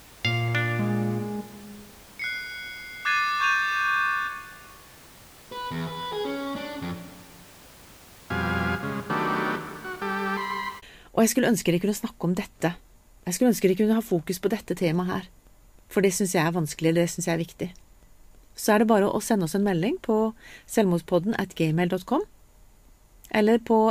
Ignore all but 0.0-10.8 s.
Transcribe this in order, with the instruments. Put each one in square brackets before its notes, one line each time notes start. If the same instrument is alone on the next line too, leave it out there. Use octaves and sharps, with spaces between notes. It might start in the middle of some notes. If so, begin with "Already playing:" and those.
[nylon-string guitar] A#2 [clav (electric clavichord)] F5
[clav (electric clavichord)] D4
[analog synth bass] G#3
[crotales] F#6 C7 C#7
D6 F#6 G#6 A6 C7 D#7
C#6 G6 G#6 D#7 F7
[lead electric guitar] B4
E2
B4
G#4
C#4
D4
F2
[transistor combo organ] F2 B2 G3 F5 G#5
C#3 G#3
D#3 F#3 A3 B3 D4 G4
F#4
G3 G4 A4
B5 C6